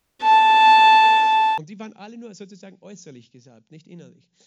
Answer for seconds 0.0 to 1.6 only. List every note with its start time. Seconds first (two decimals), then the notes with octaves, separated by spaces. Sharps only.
0.22 A5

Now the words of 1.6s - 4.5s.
Und die waren alle nur sozusagen äußerlich gesalbt, nicht innerlich.